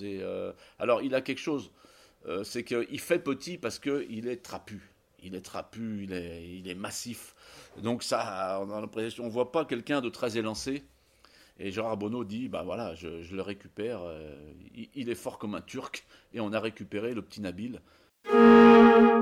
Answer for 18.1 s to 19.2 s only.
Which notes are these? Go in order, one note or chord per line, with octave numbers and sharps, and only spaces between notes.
A#3 G#4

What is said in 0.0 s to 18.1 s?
Et euh, alors, il a quelque chose, euh, c'est qu'il fait petit parce qu'il est trapu. Il est trapu, il est, massif. Donc ça, on a on voit pas quelqu'un de très élancé. Et Gérard Bonneau dit, bah voilà, je, le récupère. Euh, il, il, est fort comme un Turc, et on a récupéré le petit Nabil.